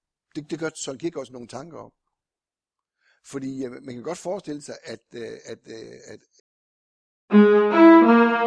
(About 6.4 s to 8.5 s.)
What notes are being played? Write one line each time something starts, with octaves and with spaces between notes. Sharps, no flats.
G#3
E4
A#3